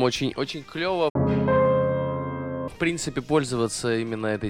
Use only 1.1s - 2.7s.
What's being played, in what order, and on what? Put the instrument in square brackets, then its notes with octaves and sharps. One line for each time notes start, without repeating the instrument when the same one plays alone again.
[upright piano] F2 C#3 G#3 C#4
C5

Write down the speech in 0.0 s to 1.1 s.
очень, очень клево,